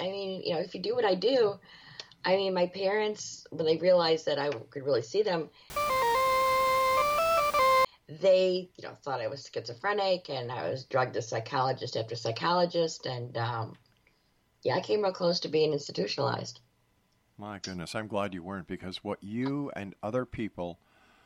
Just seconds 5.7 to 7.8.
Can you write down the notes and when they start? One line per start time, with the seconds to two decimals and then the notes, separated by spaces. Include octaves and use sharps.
5.76 D5
5.90 C5
6.02 A#4
6.15 C5
6.97 D5
7.18 E5
7.37 D5
7.54 D5
7.59 C5